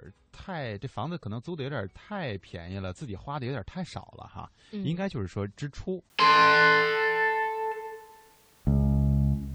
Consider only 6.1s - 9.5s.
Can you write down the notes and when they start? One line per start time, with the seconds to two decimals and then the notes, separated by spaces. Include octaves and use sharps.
6.20 A4 C6
8.67 C#2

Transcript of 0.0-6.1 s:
太这房子可能租的有点太便宜了，自己花的有点太少了哈。应该就是说支出。